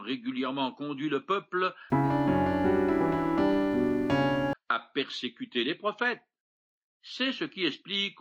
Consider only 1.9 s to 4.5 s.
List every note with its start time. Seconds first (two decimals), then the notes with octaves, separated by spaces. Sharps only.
1.92 C#3 E4
2.10 D4
2.27 F#2 C#4
2.46 D4
2.64 G3 F#4
2.88 E4
3.01 E3
3.12 E4
3.38 G3 D4
3.73 B2
4.10 C#3 C#4